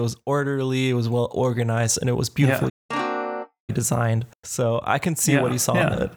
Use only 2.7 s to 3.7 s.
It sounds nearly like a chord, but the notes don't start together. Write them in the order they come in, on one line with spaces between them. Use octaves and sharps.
A#3 D4 C4 F#4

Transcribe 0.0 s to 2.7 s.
was orderly, it was well organized, and it was beautifully